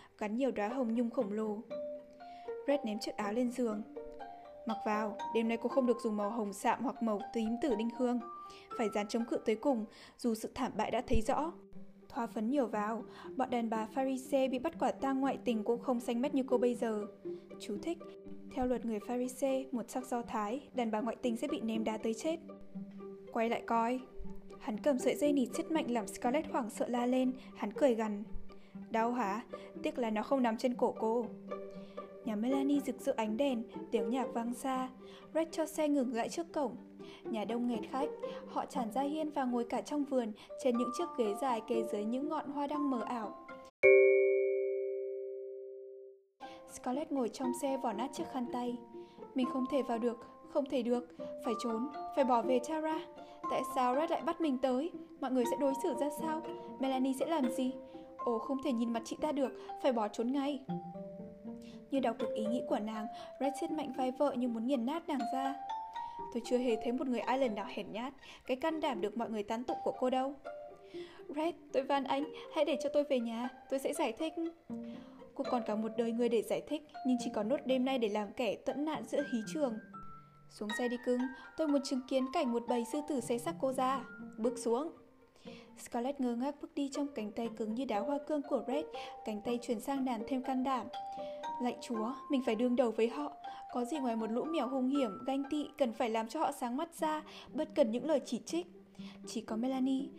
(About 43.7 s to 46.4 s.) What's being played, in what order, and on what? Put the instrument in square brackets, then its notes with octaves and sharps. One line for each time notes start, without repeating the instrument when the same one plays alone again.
[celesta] G4 C5 D5 C#7 D7